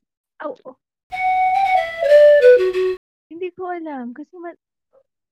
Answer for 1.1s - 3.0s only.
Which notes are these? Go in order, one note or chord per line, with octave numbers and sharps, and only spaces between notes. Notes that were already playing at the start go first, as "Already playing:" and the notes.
F#5
G5
F#5
E5
C#5
D5
B4
F#4
F#4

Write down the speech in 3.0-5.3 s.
Hindi ko alam. Kasi ma-